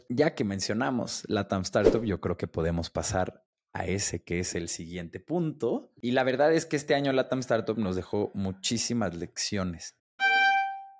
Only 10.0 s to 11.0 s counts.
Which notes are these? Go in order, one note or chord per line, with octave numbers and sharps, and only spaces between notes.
G5